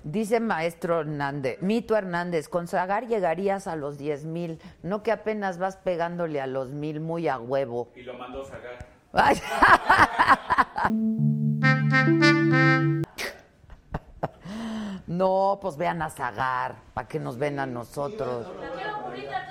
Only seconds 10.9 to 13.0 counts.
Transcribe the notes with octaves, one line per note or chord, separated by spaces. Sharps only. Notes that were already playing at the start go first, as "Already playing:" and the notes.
Already playing: A3
D3
D3 C4
C4
E4
D4
D3 C4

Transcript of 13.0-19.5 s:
No, pues vean a Zagar, para que nos ven a nosotros.